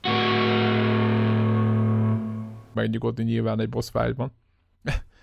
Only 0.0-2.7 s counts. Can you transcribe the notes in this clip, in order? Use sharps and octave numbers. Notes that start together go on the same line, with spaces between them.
A2 F#4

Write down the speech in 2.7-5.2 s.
megnyugodni nyilván egy boss fightban.